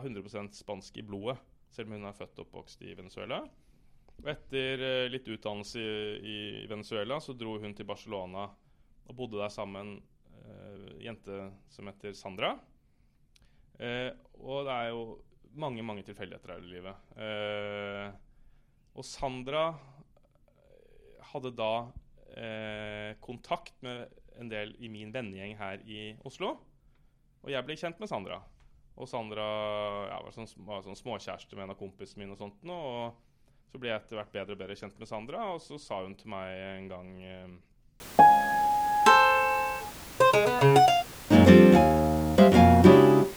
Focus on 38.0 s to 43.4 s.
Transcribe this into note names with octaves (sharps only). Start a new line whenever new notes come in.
G#5
A4 C5
C5
G#3
B3
C#3
F#5
F5
F#2 A#2 D3 G#3 A#3 D#4
F3 G3 C4 D4 A4 C5
D#2 F5 F#5 G#5
G3 G#3 C5 E5 F5
F2 B2 A#3 F5 G#5
C#3 G#3 D4 E4 F#4 G4